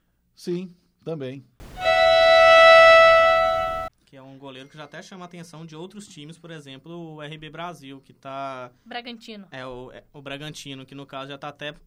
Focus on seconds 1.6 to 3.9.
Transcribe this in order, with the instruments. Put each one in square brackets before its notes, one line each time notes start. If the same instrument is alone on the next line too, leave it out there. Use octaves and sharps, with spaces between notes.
[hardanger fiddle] E5 F#5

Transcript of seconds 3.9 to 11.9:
Que é um goleiro que já até chama a atenção de outros times, por exemplo, o RB Brasil, que tá... Bragantino. É, o, é, o Bragantino, que no caso já tá até...